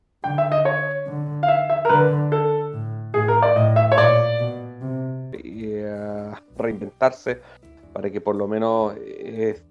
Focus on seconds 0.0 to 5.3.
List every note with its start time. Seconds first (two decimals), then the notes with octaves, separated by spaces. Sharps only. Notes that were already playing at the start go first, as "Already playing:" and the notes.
0.24 D3 G5
0.38 E5
0.52 D#5
0.65 C#5
1.07 D3
1.43 F5
1.48 E5
1.70 E5
1.85 A#4
1.89 D3 B4
2.32 A4
2.73 A2
3.14 A2 G#4
3.28 A#4
3.42 D5
3.56 A2 D#5
3.76 E5
3.92 C#5
3.98 A#2 D5
4.39 B2
4.81 C3